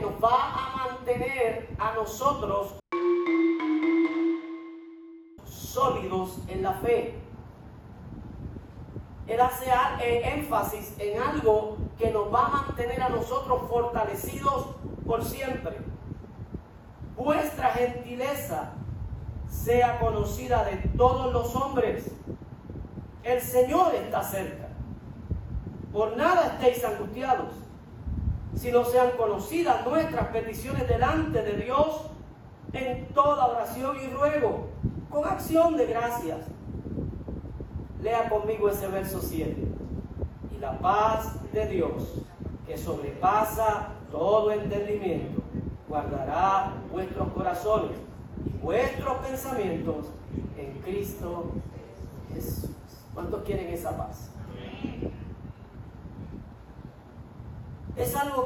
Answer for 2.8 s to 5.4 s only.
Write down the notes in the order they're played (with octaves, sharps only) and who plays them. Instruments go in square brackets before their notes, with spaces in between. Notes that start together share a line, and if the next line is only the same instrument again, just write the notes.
[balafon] F4
E4
D#4
E4
E4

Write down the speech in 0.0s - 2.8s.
nos va a mantener a nosotros